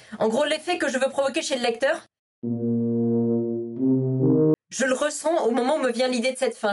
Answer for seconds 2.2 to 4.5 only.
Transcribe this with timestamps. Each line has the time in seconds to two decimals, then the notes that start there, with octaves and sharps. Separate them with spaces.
2.44 A#2
3.78 C3
4.22 D#3